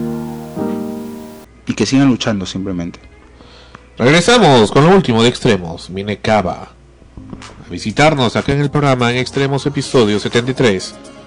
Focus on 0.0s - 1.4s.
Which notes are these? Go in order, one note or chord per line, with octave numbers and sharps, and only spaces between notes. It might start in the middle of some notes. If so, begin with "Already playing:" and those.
Already playing: D#2 D#3 A#3 F4
G#2 G3 A#3 D#4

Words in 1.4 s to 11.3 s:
y que sigan luchando simplemente. Regresamos con lo último de Extremos. Viene a visitarnos acá en el programa en Extremos episodio 73